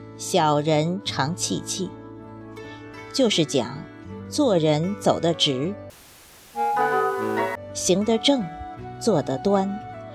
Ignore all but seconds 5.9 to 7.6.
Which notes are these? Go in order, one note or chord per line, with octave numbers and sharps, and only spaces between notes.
A#3 G#5
D3 B3 F#5
B3 G4
A2
C#5 E5 A#5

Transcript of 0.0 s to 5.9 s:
小人常戚戚。”就是讲，做人走得直，